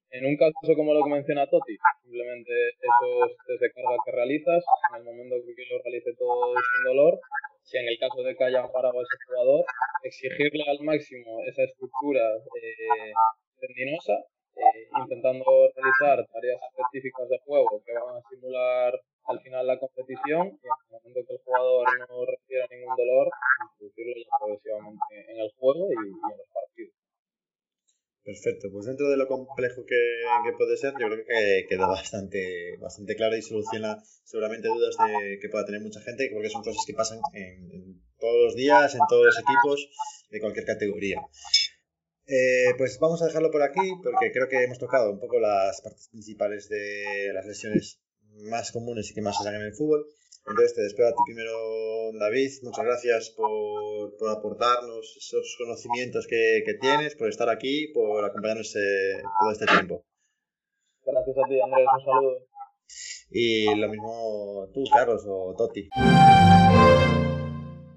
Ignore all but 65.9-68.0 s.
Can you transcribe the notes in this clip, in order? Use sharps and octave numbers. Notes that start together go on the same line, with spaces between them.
D2 C3 F3 A#3 G5
G1 G2 F3
F2 D3 F3 A#3 C5